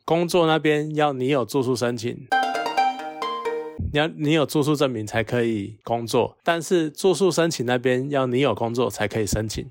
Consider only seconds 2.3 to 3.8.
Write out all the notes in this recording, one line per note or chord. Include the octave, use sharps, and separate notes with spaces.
C4 G5
F5
D#3 F5
A#5
C4 G5
D#3
A#3 C6
D#3 A#4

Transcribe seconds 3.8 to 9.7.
你要你有住宿证明才可以工作，但是住宿申请那边要你有工作才可以申请。